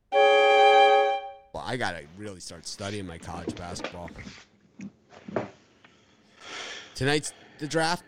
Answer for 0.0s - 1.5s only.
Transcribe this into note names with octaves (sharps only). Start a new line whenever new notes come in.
G#4 C#5 G5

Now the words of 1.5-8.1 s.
I got to really start studying my college basketball. Tonight's the draft.